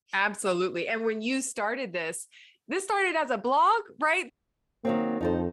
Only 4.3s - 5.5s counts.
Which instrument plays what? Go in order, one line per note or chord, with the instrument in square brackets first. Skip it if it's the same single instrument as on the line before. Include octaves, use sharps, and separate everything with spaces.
[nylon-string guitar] D#3 F#3 C4 [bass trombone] A#3
[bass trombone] F2 [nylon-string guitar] D#4 A4 C5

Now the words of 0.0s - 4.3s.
Absolutely. And when you started this, this started as a blog, right?